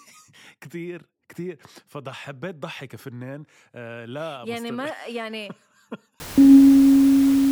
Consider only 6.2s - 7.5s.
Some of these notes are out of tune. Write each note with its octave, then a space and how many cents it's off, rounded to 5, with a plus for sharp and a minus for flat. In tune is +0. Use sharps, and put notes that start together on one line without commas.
C#4 -25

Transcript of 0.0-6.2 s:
كتير. كتير. فحبيت ضحك كفنان آه لا يعني ما يعني